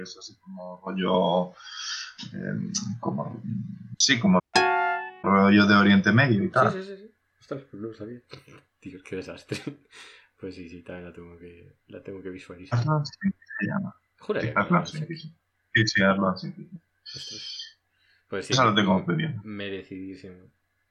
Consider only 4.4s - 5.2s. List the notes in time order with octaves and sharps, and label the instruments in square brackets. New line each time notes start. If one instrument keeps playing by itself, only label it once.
[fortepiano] F#4 [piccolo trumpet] F5 [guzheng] G#5 [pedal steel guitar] A5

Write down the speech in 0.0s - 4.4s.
es así como rollo. eh, como, sí, como